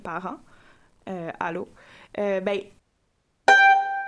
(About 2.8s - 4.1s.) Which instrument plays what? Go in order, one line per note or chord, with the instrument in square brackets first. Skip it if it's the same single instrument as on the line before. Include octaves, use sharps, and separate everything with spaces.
[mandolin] G5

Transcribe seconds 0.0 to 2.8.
parents, euh, allô, euh, ben,